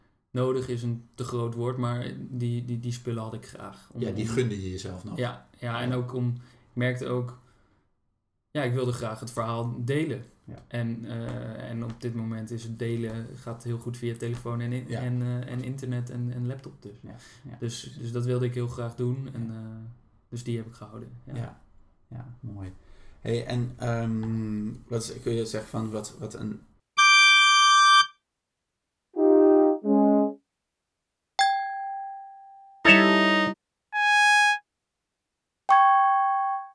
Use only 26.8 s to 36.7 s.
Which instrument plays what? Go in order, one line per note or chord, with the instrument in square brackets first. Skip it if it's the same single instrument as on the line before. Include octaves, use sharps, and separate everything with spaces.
[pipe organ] D6 G6
[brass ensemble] D#4 F4 G4
G#3 C#4
[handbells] G5 G#6
[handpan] G3 E4 [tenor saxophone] D#4 [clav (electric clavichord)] A4 C#5 E5
[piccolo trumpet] G#5
[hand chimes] G5 C#6 G#6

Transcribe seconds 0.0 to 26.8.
nodig is een te groot woord, maar die, die, die spullen had ik graag. Om- ja die gunde je jezelf nog. Ja, ja, en ook om, ik merkte ook, ja, ik wilde graag het verhaal delen. Ja. En, eh, en op dit moment is het delen, gaat heel goed via telefoon en, in- Ja. en, eh, en internet en, en laptop dus. Ja, ja, Dus, dus dat wilde ik heel graag doen en eh, dus die heb ik gehouden. Ja. Ja, mooi. Hey, en ehm, wat kun je zeggen van wat, wat een,